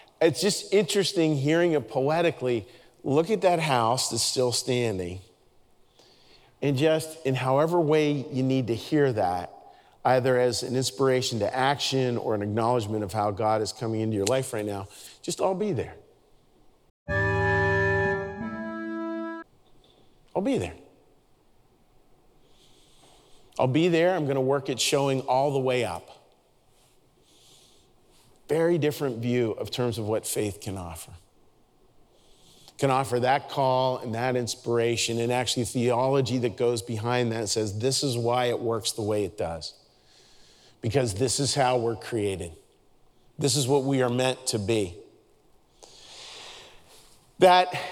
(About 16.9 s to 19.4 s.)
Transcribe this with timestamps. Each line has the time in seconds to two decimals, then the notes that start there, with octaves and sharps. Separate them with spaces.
17.09 E2 G#2 G3 D5 G#5
18.05 G#3
18.41 A3 E4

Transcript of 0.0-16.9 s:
It's just interesting hearing it poetically. Look at that house that's still standing. And just in however way you need to hear that, either as an inspiration to action or an acknowledgement of how God is coming into your life right now, just I'll be there.